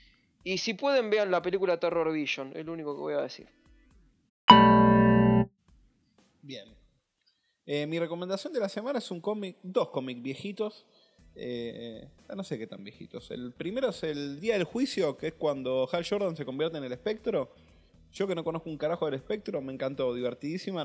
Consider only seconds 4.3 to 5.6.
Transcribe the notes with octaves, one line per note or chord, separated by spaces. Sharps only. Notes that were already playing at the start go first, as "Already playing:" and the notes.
B1 G3 A3 B5